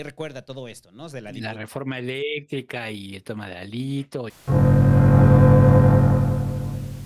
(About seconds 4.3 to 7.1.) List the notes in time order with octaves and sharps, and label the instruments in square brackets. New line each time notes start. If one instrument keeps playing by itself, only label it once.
[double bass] F#1 G#2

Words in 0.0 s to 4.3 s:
recuerda todo esto, ¿no? De la, la reforma eléctrica y el toma de alito